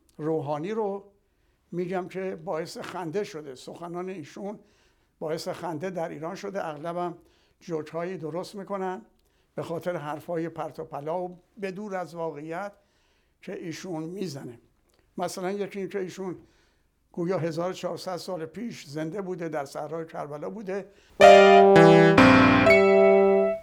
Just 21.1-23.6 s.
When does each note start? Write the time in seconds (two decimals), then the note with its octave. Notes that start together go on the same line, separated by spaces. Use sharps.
21.21 G3 D5 D#5 F5
21.76 E3
22.17 A#1 G2 C4
22.66 G3 E5 C#7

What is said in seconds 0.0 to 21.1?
روحانی رو میگم که باعث خنده شده. سخنان ایشون باعث خنده در ایران شده. اغلبم جوک درست می‌کنن. به خاطر حرفای پرت و پلا و بدور از واقعیت که ایشون می‌زنه. مثلا یکی این که ایشون گویا 1400 سال پیش زنده بوده در صحرای کربلا بوده